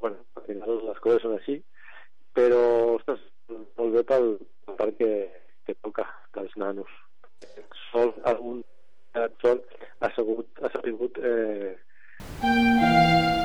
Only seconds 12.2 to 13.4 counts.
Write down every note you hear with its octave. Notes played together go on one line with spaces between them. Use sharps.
A#3 G5
E3 F5